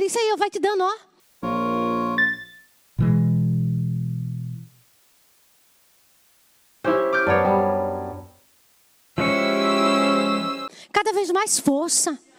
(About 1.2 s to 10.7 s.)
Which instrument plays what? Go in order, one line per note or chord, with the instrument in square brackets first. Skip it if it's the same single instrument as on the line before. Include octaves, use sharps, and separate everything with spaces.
[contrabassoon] A#1 [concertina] F4 A#4 C#5
[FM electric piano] A6
[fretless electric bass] B2 E3 G#3
[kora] C#4 [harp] E4 G4 C5
[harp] D6 F6 G6
[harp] F#2 C#5 [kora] B3 D4
[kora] G3
[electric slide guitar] F3 G#3 C#5 [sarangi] C#4 [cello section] E4 G4 [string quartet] C5 E6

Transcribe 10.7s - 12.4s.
cada vez mais força,